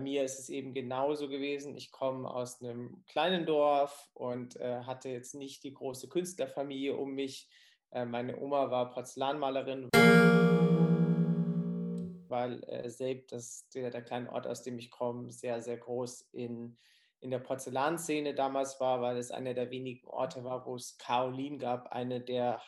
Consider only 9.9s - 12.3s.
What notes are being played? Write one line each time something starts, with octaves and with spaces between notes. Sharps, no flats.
A#1 E3 A#3 G#4 D6